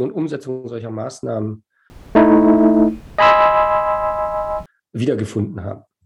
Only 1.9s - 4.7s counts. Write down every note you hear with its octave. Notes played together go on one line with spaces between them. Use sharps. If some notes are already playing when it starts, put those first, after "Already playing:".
A3 D#4 E4
D#5 G#5 B5 C6 E6